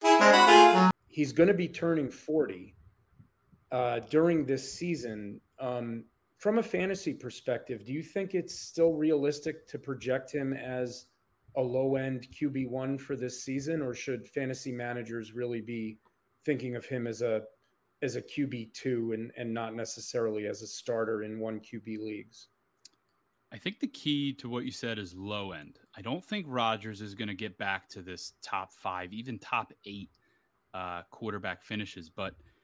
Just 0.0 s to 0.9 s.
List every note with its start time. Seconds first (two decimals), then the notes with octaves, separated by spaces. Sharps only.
0.04 E4 G#4
0.20 G#3 C4 D4
0.32 F#4 F#5 B5
0.47 A3 F4 G#4
0.74 F#3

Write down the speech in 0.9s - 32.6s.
he's going to be turning 40 uh, during this season. Um, from a fantasy perspective, do you think it's still realistic to project him as a low end QB1 for this season, or should fantasy managers really be thinking of him as a as a QB two and and not necessarily as a starter in one QB leagues. I think the key to what you said is low end. I don't think Rodgers is going to get back to this top five, even top eight uh, quarterback finishes, but